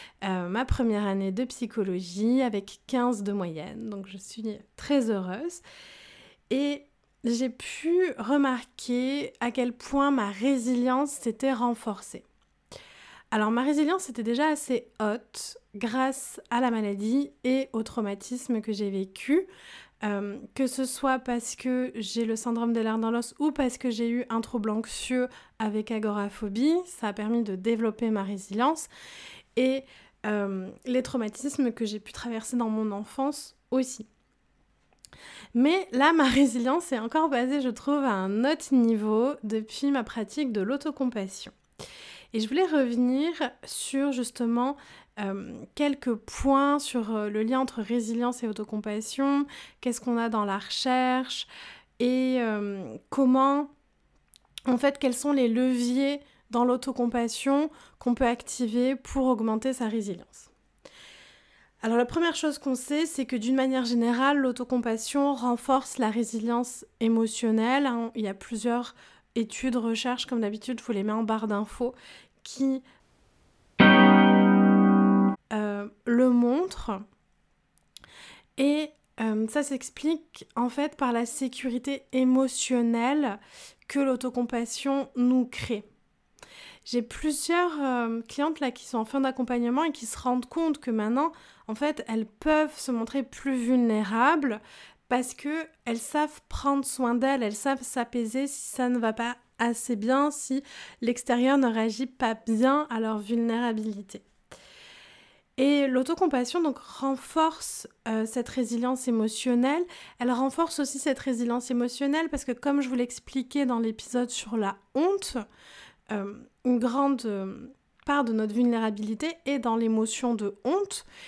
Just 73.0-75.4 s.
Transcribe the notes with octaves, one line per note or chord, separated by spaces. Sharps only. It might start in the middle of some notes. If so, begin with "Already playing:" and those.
G3 B3 C#4 D#4 G5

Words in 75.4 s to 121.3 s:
euh, le montrent. Et euh, ça s'explique en fait par la sécurité émotionnelle que l'autocompassion nous crée. J'ai plusieurs euh, clientes là qui sont en fin d'accompagnement et qui se rendent compte que maintenant, en fait, elles peuvent se montrer plus vulnérables parce que elles savent prendre soin d'elles, elles savent s'apaiser si ça ne va pas assez bien, si l'extérieur ne réagit pas bien à leur vulnérabilité. Et l'autocompassion donc renforce euh, cette résilience émotionnelle. Elle renforce aussi cette résilience émotionnelle parce que comme je vous l'expliquais dans l'épisode sur la honte, euh, une grande euh, part de notre vulnérabilité est dans l'émotion de honte